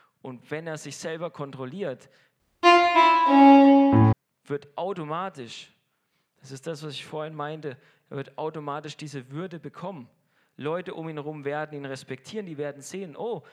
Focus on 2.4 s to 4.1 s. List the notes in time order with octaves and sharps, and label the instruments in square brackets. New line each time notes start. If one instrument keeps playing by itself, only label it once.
[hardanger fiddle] F4
E4
C#4
[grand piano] A2